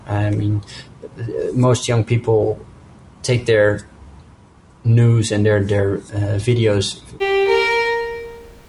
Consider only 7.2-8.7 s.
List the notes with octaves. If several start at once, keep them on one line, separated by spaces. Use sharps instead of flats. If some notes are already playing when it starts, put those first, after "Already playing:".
Already playing: G4
A#4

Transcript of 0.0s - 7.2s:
I mean, most young people take their news and their, their uh, videos